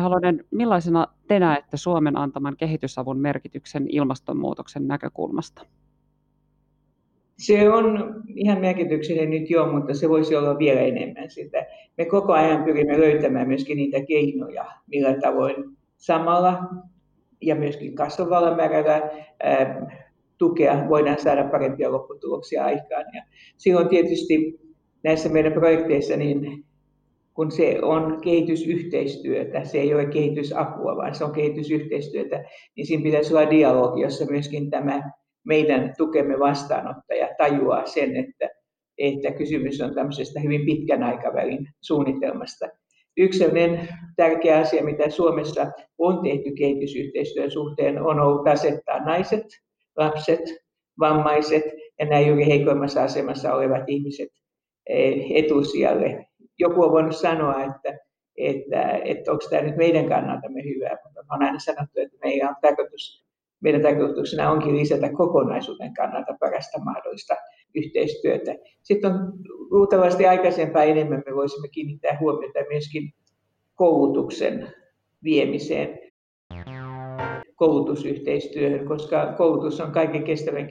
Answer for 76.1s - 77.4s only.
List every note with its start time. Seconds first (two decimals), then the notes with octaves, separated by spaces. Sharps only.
76.51 F2
76.67 C3
77.19 A1 A#4 C5